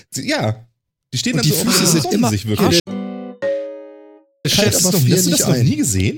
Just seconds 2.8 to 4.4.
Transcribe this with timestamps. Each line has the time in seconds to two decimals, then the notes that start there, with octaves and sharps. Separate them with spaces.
2.87 G3 B3 C5
3.42 D#4 G#4 C#5